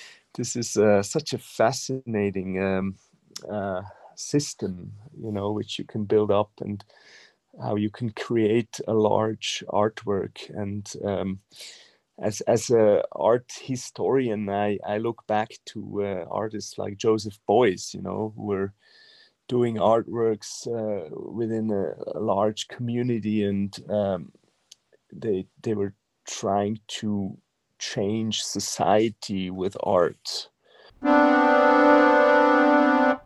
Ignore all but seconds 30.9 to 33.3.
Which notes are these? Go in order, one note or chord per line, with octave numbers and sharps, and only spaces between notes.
B3 C4 D4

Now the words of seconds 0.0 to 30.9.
this is uh, such a fascinating um, uh, system you know which you can build up and how you can create a large artwork and um, as as a art historian i i look back to uh, artists like joseph beuys you know who were doing artworks uh, within a, a, large community and um, they they were trying to change society with art